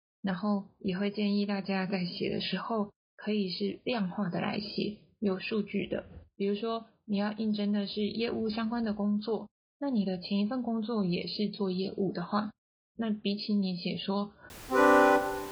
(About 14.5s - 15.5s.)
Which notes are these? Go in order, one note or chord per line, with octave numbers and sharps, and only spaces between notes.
C4 D4 G4 B4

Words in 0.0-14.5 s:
然后也会建议大家在写的时候，可以是量化的来写，有数据的，比如说。你要应征的是业务相关的工作，那你的前一份工作也是做业务的话，那比起你写说，